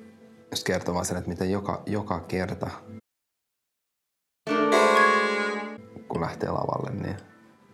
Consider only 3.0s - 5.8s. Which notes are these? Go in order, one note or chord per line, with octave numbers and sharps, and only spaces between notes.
A3 D4 A#4
G#3 F#4 B4 C5 E5
C#6 G#6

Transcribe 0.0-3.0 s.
just kertoo vaan sen, että miten joka, joka kerta,